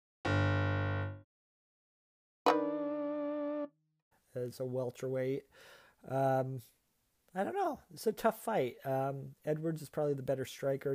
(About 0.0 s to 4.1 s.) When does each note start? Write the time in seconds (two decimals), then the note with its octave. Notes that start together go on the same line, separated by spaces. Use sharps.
0.25 G1
2.46 D#3 A3 D4 B4